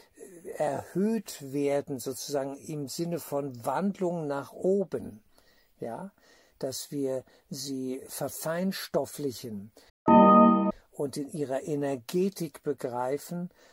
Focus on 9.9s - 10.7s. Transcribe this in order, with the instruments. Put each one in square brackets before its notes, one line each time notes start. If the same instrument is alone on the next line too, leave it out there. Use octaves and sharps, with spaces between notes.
[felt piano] G3 [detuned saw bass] A#3 [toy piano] E4 [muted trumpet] D#5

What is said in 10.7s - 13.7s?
und in ihrer Energetik begreifen